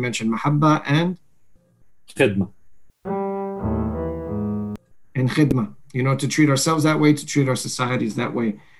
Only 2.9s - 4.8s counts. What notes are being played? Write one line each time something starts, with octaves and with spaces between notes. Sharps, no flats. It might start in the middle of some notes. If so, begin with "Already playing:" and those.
G3
D#2 A2
E3
G#2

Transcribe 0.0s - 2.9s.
mentioned, mahabba and khidma.